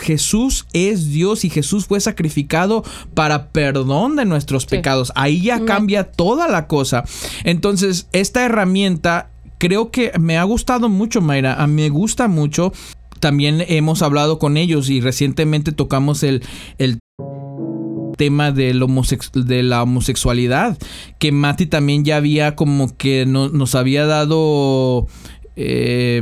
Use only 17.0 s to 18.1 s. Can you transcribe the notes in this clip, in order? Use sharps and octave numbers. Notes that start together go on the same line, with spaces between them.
C#3
E3 A3 D#4
C#3